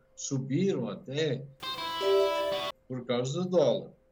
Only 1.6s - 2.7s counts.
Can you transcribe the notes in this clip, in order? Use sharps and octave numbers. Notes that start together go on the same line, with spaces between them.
C5
E4
G4 D5 E5
E5
D5 A6
B3 F#4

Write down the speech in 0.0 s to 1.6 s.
subiram até